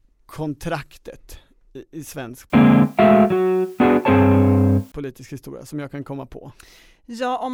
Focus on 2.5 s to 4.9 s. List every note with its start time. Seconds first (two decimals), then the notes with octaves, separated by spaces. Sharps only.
2.53 D3 G#3 A#3 C4 D4
2.99 G#3 A3 F#4 E5 F5
3.30 F#3 F#4
3.80 B3 D4 F#4 G#4
4.05 G2 C4 G#4 C5 C#5 A5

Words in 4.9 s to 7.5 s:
politisk historia som jag kan komma på. Ja, om